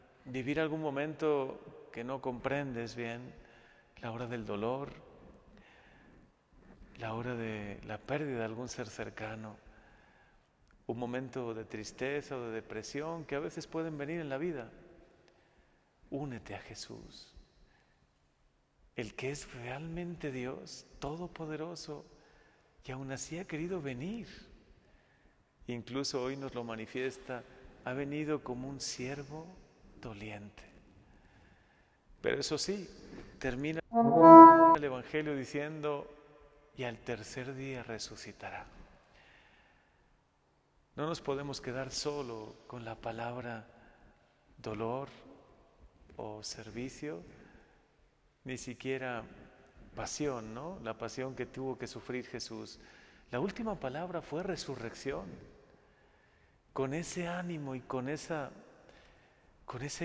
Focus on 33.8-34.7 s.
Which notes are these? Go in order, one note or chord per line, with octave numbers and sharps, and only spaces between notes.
A#3
C#3
E3
E4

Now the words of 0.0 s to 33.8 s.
vivir algún momento que no comprendes bien, la hora del dolor, la hora de la pérdida de algún ser cercano, un momento de tristeza o de depresión que a veces pueden venir en la vida, únete a Jesús el que es realmente Dios, todopoderoso, y aún así ha querido venir. Incluso hoy nos lo manifiesta, ha venido como un siervo doliente. Pero eso sí, termina